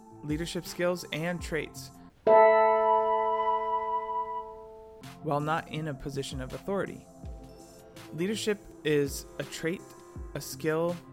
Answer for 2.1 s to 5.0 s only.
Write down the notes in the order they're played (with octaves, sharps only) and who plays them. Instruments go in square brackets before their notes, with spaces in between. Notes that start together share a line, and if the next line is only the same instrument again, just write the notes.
[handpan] A4 E5 [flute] B5